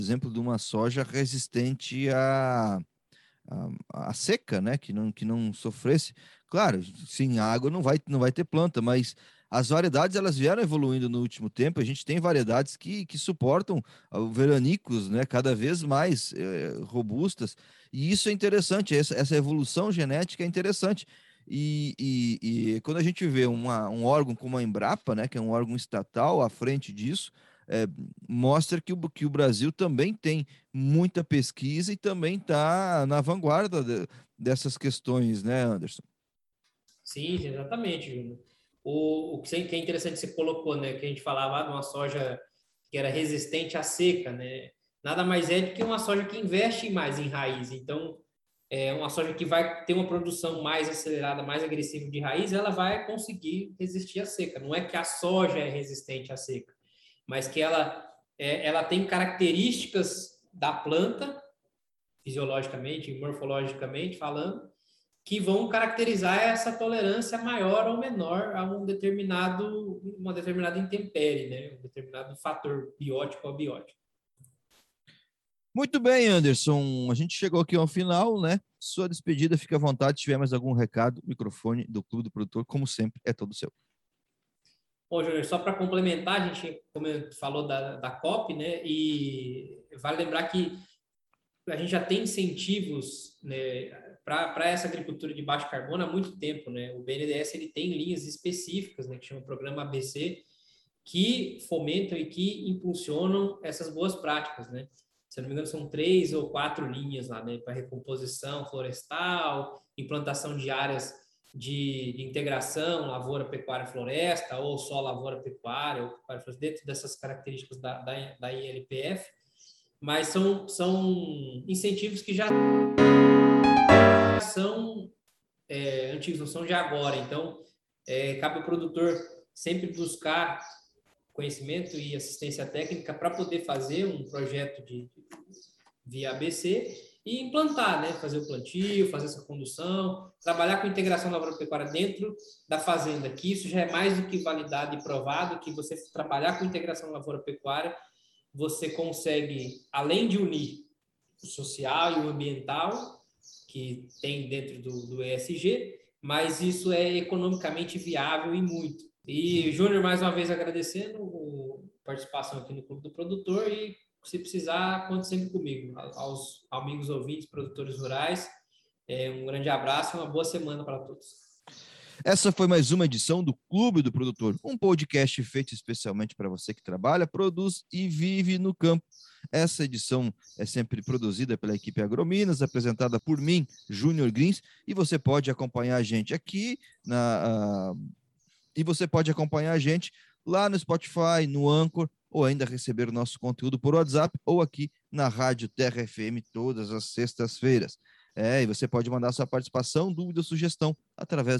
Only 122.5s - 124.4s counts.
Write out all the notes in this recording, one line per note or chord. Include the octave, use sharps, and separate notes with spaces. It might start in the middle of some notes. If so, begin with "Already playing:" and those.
Already playing: C#3 G#3 B3
C#3 G#3 B3
G#5
G5
G2 G3 A#3 C#5 E5